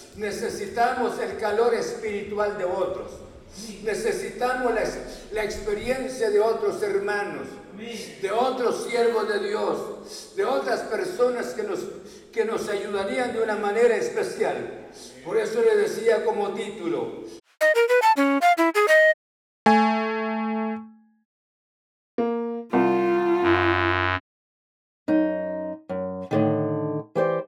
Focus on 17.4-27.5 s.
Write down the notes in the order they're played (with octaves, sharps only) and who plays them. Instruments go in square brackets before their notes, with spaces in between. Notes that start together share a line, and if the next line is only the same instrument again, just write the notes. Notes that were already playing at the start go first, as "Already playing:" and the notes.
[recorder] D#5
A#4
B4
A5
C#4
F5
E4
G#4
D#5
[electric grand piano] A3 G#5
[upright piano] A#3
[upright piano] C2 [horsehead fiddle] F4
[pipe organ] F#2
[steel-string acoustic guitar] F#2 D#4
F#2
A2 D3 D#3
E3 G4 C5 D5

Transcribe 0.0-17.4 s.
necesitamos el calor espiritual de otros. Necesitamos la, experiencia de otros hermanos, de otros siervos de Dios, de otras personas que nos, que nos ayudarían de una manera especial. Por eso le decía como título,